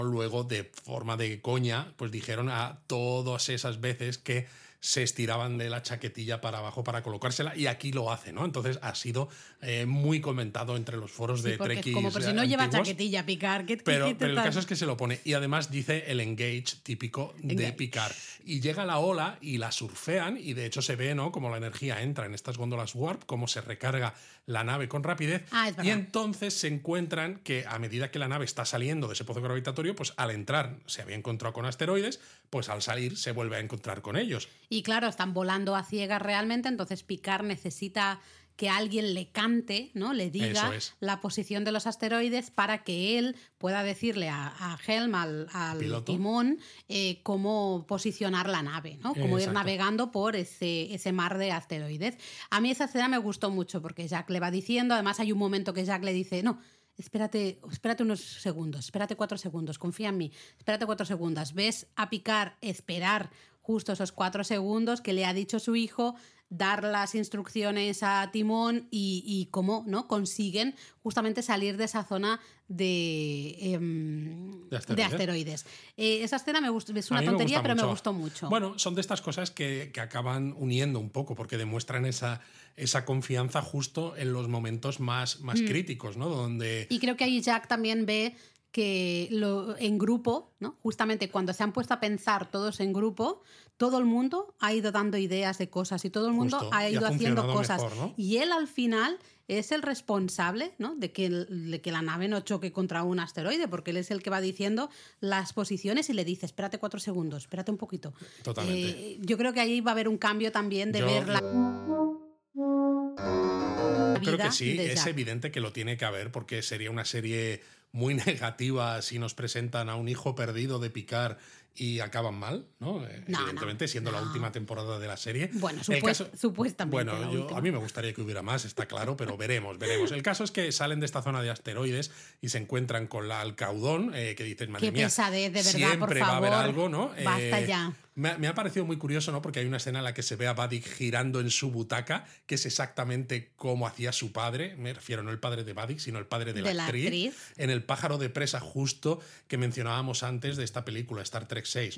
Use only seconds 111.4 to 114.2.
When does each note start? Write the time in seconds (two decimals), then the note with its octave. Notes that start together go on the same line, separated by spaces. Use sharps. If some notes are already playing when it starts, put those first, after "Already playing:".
Already playing: G2
111.51 B3
111.86 D#4
112.55 C#4
113.17 G2
113.25 F#2
113.43 F#2
113.60 G#2
113.77 A#2
113.87 C#4
113.94 A#2 C4